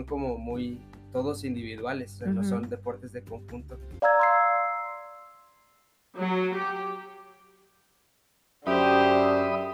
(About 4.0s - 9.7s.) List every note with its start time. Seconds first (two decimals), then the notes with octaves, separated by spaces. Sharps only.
4.02 D5 F5 A#5 E6 G#6
4.19 C6 E6 C7
6.19 F#3
6.56 G4
8.67 F#2 D3 G4 C5 E5 B5 D#6